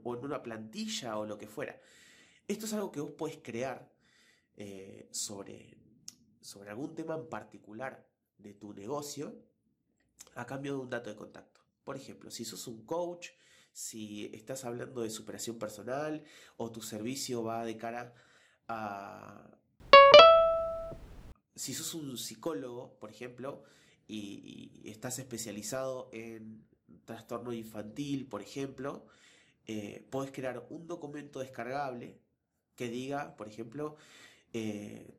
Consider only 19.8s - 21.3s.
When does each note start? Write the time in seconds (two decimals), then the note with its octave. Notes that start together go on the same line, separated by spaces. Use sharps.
19.93 C#5
20.14 D5
20.19 E5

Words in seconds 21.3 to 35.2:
Si sos un psicólogo, por ejemplo, y, estás especializado en trastorno infantil, por ejemplo, eh, puedes crear un documento descargable que diga, por ejemplo, eh,